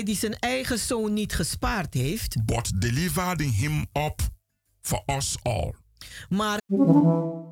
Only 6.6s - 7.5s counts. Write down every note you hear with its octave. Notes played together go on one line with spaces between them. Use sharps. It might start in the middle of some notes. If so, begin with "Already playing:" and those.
G3
C#4
E3
D4
E3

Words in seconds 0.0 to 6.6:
die zijn eigen zoon niet gespaard heeft, but delivered him up for us all, maar